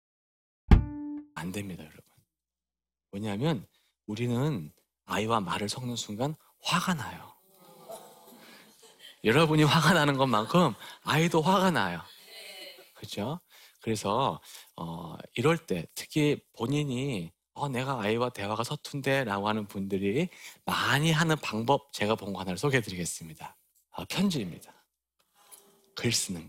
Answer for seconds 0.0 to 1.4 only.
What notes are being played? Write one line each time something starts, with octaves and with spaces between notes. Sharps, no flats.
D4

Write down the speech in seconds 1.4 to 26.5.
안 됩니다, 여러분. 왜냐하면 우리는 아이와 말을 섞는 순간 화가 나요. 여러분이 화가 나는 것만큼 아이도 화가 나요. 그렇죠? 그래서 어, 이럴 때 특히 본인이 어, 내가 아이와 대화가 서툰데 라고 하는 분들이 많이 하는 방법 제가 본거 하나를 소개해 드리겠습니다. 어, 편지입니다. 글 쓰는